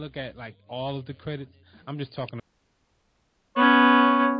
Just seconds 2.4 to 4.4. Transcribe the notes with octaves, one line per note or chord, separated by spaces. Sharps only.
B3 C#4 C#5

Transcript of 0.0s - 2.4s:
look at like all of the credits. I'm just talking